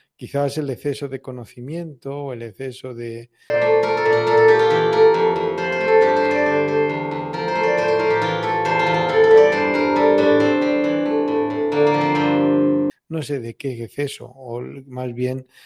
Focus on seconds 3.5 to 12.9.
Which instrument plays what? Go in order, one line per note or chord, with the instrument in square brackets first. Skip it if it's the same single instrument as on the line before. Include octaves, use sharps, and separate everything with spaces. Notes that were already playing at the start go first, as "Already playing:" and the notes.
Already playing: [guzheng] A#2 C5 D5
A3
A3 A#4
A4
A#2
A#4
A#2 A4
A4
A3 G4
F4
E3 G4
A3 A#4
F2
F2
F3 C5
C5
A3
A4
G2 G4
C5
G2
D5
D3 C5
A3 C5
E2
E2
F3 A#4
C5
A3
D5
A2 C5
C5
A2 A#4
G4
E3 F4
A3 A4
E2 C5
F4
E2
F4
E3 A4
A4
G3
D5
G2 C5
G2 A#4
G3 A4
A2 D4
A2 C4
G3 C4
E3
A3
A2
A2
D3 A#3
A#3
F3
C4
G2 C4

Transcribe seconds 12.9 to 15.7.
no sé de qué exceso, o más bien